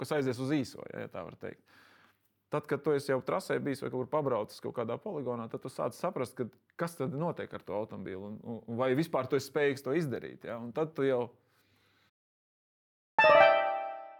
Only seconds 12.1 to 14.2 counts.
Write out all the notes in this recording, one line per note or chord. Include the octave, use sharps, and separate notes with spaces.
A5
D#5
D5
E5
G5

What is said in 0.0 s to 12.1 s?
kas aizies uz īso, ja tā var teikt. Tad, kad tu jau trasē bijis vai kaut kur pabraucis kaut kādā poligonā, tad tu sāc saprast, ka, kas tad notiek ar to automobīlu un, un vai vispār tu esi spējīgs to izdarīt. Ja? Un tad tu jau